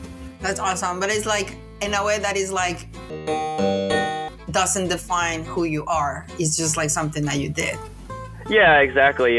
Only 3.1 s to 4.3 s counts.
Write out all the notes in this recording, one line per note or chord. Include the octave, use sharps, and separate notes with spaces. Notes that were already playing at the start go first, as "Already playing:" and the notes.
Already playing: D#2
D#3
G2
D#3 F#4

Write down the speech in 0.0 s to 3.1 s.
That's awesome. But it's like, in a way, that is like,